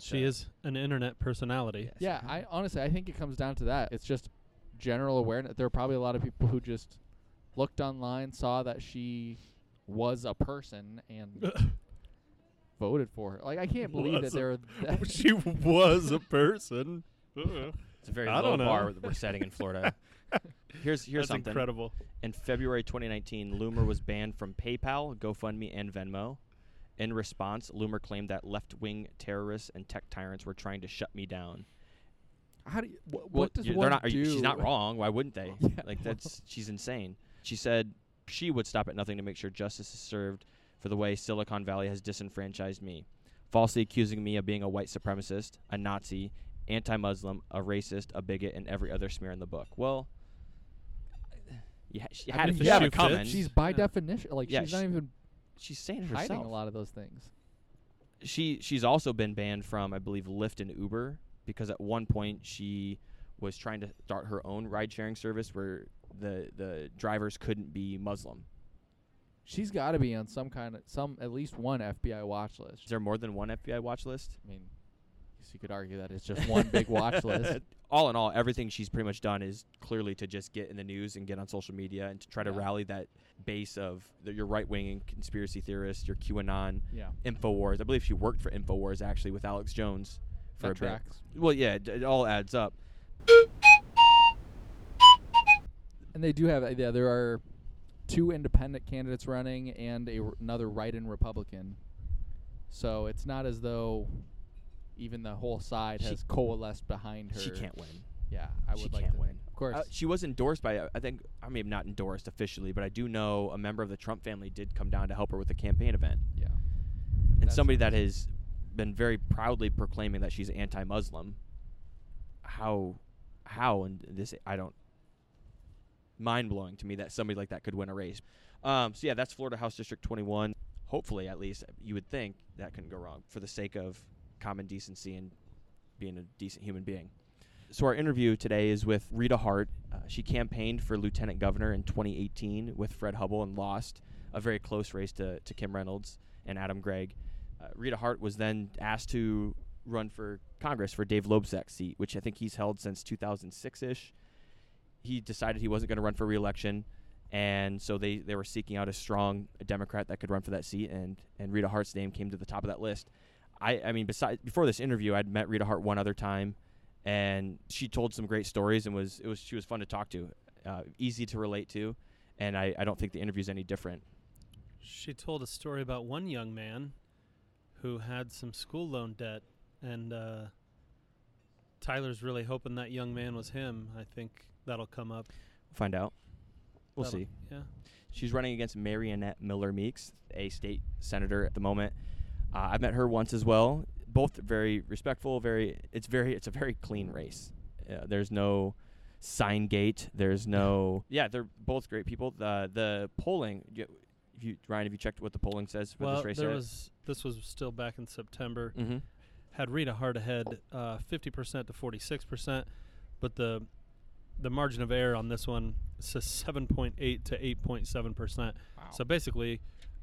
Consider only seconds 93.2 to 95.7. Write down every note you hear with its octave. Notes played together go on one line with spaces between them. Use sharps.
A#4
G#5
A#5
B5
A#5
G#5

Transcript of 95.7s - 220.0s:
And they do have uh, yeah, there are two independent candidates running and a, another write-in Republican. So it's not as though even the whole side She- has coalesced behind her. She can't win. Yeah, I she would like can't to win. Of course. Uh, she was endorsed by, uh, I think, I mean, not endorsed officially, but I do know a member of the Trump family did come down to help her with a campaign event. yeah. And That's somebody that has been very proudly proclaiming that she's anti-Muslim. How, how, and this I don't. Mind blowing to me that somebody like that could win a race. Um, so yeah, that's Florida House District 21. Hopefully, at least you would think that couldn't go wrong for the sake of common decency and being a decent human being. So our interview today is with Rita Hart. Uh, she campaigned for lieutenant governor in 2018 with Fred Hubbell and lost a very close race to, to Kim Reynolds and Adam Gregg. Uh, Rita Hart was then asked to run for Congress for Dave Loebsack's seat, which I think he's held since 2006-ish. He decided he wasn't going to run for reelection, and so they, they were seeking out a strong Democrat that could run for that seat, and, and Rita Hart's name came to the top of that list. I, I mean, besides before this interview, I'd met Rita Hart one other time, and she told some great stories and was it was she was fun to talk to, uh, easy to relate to, and I, I don't think the interview's any different. She told a story about one young man who had some school loan debt, and uh, Tyler's really hoping that young man was him. I think that'll come up. We'll find out. We'll That'll- see. Yeah. She's running against Mariannette Miller Meeks, a state senator at the moment. Uh, I've met her once as well. Both very respectful. Very, it's very, it's a very clean race. Uh, there's no sign gate. There's no, yeah, they're both great people. The the polling, if you, Ryan, have you checked what the polling says for well, this race? there was this was still back in September. mm-hmm. Had Rita Hart ahead, uh, fifty percent to forty six percent, but the the margin of error on this one says seven point eight to eight point seven percent. So basically,